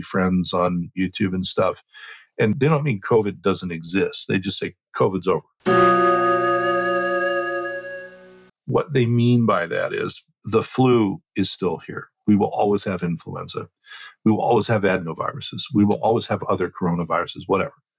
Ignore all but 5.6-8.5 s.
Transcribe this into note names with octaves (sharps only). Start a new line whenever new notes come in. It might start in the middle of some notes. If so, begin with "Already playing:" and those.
B2 F#3 F4 F#4 C#5 F5 D#6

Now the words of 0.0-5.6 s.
friends on YouTube and stuff. And they don't mean COVID doesn't exist. They just say COVID's over.